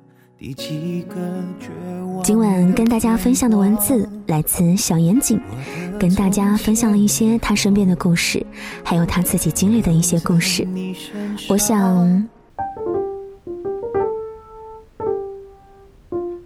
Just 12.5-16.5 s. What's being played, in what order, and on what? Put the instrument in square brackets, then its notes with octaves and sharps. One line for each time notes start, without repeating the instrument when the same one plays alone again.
[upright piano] G5
A4
F4
G4
F4
G4
A#4
G4
A4
A4
G4
F4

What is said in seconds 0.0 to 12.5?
第几个。今晚跟大家分享的文字来自小严谨，跟大家分享了一些他身边的故事，还有他自己经历的一些故事。我想，